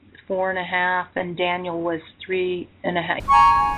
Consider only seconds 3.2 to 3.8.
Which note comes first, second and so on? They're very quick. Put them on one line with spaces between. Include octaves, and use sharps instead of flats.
C#6 G#5 A#5